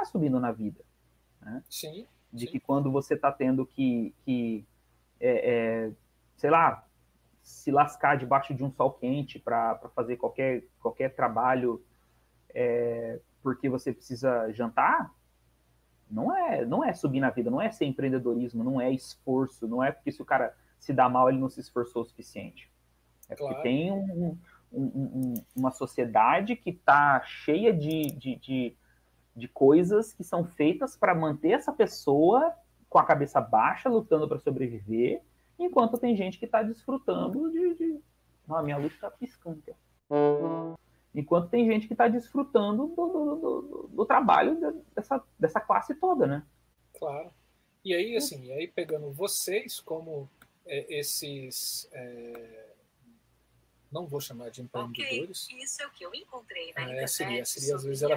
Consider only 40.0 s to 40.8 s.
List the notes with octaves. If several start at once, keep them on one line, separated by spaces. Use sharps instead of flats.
D3
E3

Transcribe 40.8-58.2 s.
Enquanto tem gente que está desfrutando do, do, do, do, trabalho dessa, dessa classe toda, né? Claro. E aí, assim, aí pegando vocês como é, esses. É, não vou chamar de empreendedores. Okay. Isso é o que eu encontrei na é, a Siri, a Siri às vezes ela